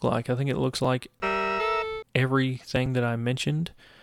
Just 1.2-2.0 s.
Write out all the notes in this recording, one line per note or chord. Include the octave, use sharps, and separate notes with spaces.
G3 A#4 E5 E6
A4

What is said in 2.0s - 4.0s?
everything that I mentioned.